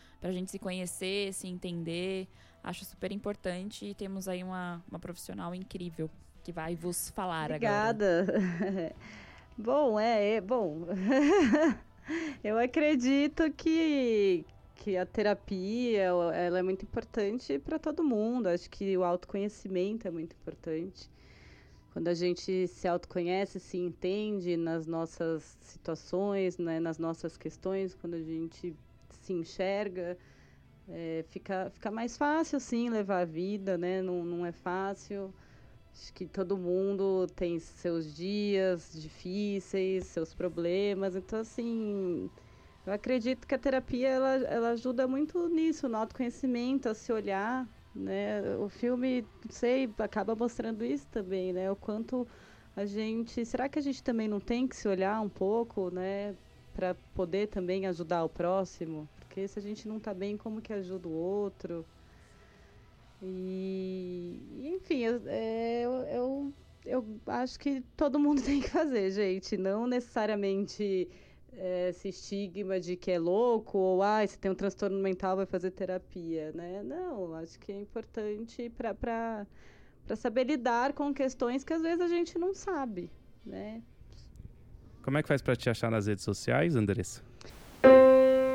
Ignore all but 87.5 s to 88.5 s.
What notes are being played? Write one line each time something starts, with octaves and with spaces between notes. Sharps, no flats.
C4